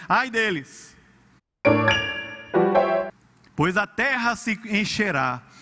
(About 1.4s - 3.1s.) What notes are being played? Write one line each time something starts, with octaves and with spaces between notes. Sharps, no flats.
A2 D4 A#4 C#5 D7
G#6 D7 F7
F3 G3 F#4 G4 B4
C5 C#5 E5 G5